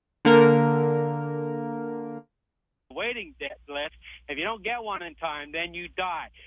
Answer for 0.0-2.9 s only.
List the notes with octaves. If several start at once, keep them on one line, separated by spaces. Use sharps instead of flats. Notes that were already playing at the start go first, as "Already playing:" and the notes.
D3 A#3 A#4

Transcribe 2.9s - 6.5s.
waiting list. If you don't get one in time, then you die.